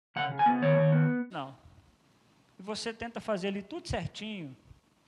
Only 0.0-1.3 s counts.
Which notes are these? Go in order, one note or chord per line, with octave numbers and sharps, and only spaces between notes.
C#3 F#5
C#3
G#5
B3
D#3 C#5
D#3
B3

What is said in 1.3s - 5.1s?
Não. E você tenta fazer ali tudo certinho,